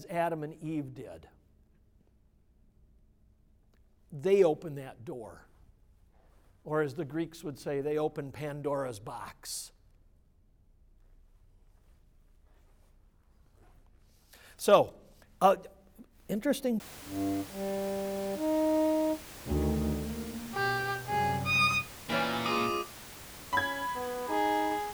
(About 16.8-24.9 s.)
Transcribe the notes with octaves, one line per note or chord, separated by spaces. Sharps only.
G2
G3
D#4
D2 D#3
A#3
B2 G4
F#2 C3 G3 G#4
D#6
A#2 E3 G3 C#4
G#3 F4 D#5 D6 D#6 D#7
C#4 B5 G#6
B3
D#4 G#4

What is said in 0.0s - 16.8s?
Adam and Eve did. They open that door. Or as the Greeks would say, they open Pandora's box. So, uh, interesting